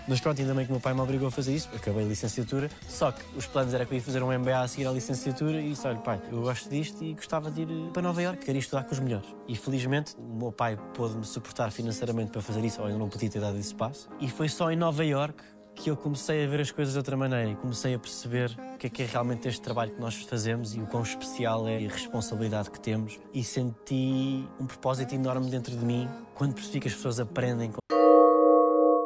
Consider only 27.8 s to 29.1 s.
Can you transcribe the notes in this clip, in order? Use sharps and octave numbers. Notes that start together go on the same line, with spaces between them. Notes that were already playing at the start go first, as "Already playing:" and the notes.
D#4 A#4 B4 C#5 F5 C#6